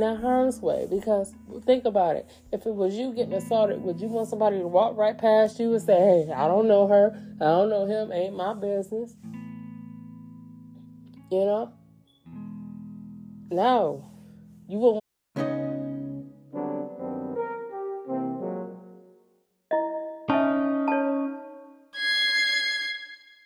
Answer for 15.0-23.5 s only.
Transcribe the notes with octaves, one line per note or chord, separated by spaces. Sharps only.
C#2 C#3 B3 C#4 D#4 D#5
D3 F#3 G3 B3 C4 D4
G2 D#3 F#3 B3 C4 D4
A#4
G4
C3 E3 A#3 C4
A#2 F#3 G#3
E4 D#5
C#4 D#4 E5 G#5 A5
C#5 A5
G#6 C7